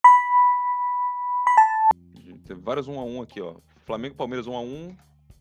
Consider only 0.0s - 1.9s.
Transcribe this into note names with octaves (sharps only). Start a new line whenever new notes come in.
B5
B5
A5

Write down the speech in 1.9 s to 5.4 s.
Tem vários 1x1 aqui, ó. Flamengo Palmeiras 1x1.